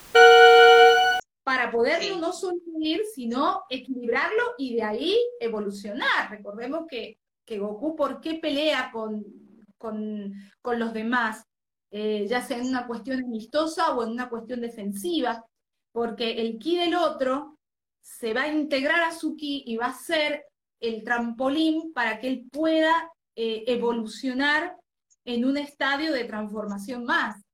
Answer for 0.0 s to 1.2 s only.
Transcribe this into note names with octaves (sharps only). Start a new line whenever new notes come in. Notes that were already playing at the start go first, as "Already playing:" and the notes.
A#4 F#5 F#6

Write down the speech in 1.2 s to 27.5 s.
para poderlo no solo unir, sino equilibrarlo y de ahí evolucionar. Recordemos que, Goku, ¿por qué pelea con, con, los demás? Eh, ya sea en una cuestión amistosa o en una cuestión defensiva, porque el ki del otro se va a integrar a su ki y va a ser el trampolín para que él pueda eh, evolucionar en un estadio de transformación más.